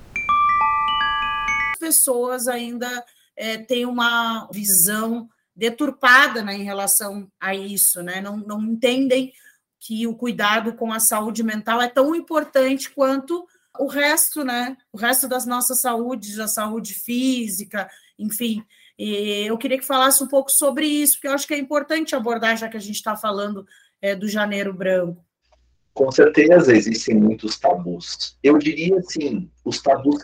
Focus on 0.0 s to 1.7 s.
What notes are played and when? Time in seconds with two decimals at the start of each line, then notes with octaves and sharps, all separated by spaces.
0.16 D7
0.29 D6
0.49 B6
0.61 A5
0.88 F#7
1.01 G#6
1.22 D#7
1.48 C#7
1.60 B6